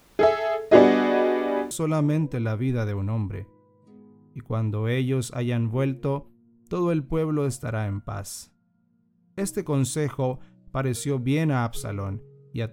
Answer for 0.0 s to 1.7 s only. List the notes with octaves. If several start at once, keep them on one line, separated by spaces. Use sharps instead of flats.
G#4 A4 E5
G3 B3 D4 F#4 G#4 D#5